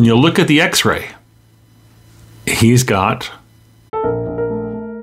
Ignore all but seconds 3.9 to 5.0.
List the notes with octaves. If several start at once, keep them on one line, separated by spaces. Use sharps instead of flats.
A4
A#1 A#4
A#1
A#4
A3
A3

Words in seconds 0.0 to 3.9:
you look at the x ray, he's got,